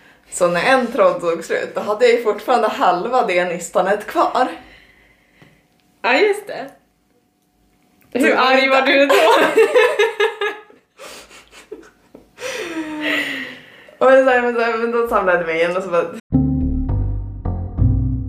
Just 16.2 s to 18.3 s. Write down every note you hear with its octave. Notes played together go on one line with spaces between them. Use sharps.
D2 D3 C4
D1
G1
F1
A#1 G2 B2 C4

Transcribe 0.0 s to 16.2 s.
Så när en tråd tog slut, då hade jag ju fortfarande halva det nystanet kvar. Ja, just det. Hur arg var du då? Och men, så här, men, så då samlade jag mig igen och så bara,